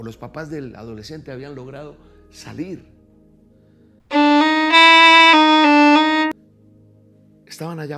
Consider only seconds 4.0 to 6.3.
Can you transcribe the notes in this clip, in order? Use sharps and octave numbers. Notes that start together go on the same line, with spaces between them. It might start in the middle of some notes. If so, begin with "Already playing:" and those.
D4
D#4
E4
D#4
D4
D#4